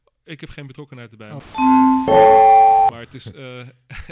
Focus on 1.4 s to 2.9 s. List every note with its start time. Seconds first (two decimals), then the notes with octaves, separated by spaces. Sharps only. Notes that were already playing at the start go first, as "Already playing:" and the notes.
1.55 C4 A5
2.08 A4 C#5 G5 A5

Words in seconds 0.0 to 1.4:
Ik heb geen betrokkenheid erbij, Oh.